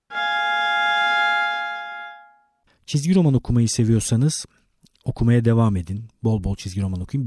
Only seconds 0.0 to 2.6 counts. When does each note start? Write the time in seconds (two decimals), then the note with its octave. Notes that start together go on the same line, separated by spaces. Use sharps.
0.13 F5 G#5